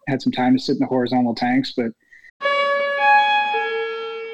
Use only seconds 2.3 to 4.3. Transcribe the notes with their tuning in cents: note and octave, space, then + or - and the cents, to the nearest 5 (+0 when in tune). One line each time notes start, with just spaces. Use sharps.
C#5 +35
G#5 +10
A4 +45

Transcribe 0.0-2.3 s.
had some time to sit in the horizontal tanks. But